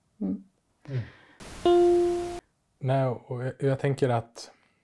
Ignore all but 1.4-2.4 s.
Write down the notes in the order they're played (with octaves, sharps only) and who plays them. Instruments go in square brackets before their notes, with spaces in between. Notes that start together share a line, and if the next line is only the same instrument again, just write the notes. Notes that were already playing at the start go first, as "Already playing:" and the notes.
[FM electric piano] F4